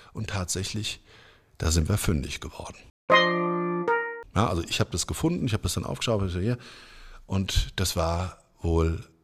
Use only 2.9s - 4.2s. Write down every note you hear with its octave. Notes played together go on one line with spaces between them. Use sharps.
F3 D4 C5 D#5 C6
A#4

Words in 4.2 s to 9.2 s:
Ja, also ich habe das gefunden, ich habe das dann aufgeschraubt, hier, und das war wohl,